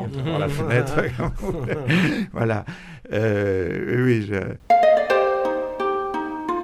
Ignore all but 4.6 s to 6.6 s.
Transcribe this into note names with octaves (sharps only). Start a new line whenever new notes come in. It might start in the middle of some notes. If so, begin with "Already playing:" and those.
F5
D#5
D5
G4 C5
D#4
G4
D#4
F4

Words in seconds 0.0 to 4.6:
par la fenêtre. voilà. Euh, oui,